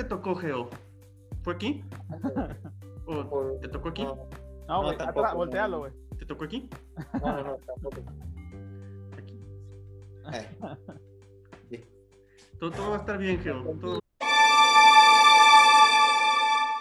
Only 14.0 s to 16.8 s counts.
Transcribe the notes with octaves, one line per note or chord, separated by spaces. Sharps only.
A5 D6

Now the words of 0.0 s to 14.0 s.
tocó, Geo. ¿Fue aquí? ¿O por- te tocó aquí? no, No, no, tampoco, voltealo, güey. ¿Te tocó aquí? no, no, no, tampoco. Aquí. Eh. Todo, todo va a estar bien, Geo. Todo